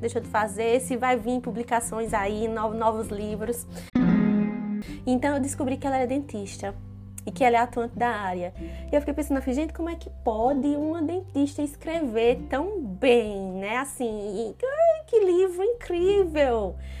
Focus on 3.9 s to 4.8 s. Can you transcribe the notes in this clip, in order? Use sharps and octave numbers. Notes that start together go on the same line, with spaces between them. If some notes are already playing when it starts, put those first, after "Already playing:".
B3
F3
G#3